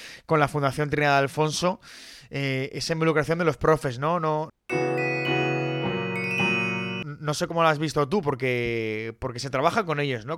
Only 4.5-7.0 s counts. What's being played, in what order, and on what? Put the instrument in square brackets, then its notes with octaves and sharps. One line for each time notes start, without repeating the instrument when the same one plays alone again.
[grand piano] C#3 E3 B3 F#4 [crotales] C#7 E7
[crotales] B6 D#7
[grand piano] C#3 E3 B3 F#4 [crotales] D#7 F#7
[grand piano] A#2 F#3 A#3
[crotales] C#7
D#7
E7
[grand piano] A#2 F#3 A#3 [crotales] D#7 F#7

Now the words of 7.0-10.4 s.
No sé cómo lo has visto tú, porque, porque se trabaja con ellos, ¿no?